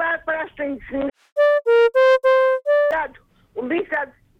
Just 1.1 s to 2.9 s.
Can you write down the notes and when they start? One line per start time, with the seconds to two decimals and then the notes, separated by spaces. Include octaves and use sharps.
1.37 D5
1.66 A#4
1.95 C5
2.24 C5
2.66 D5